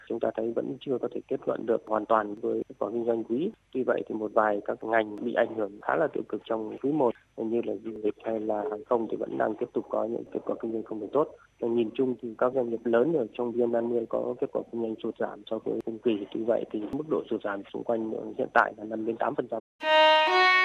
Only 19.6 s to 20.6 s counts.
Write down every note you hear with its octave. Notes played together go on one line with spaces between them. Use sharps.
D#4
F#4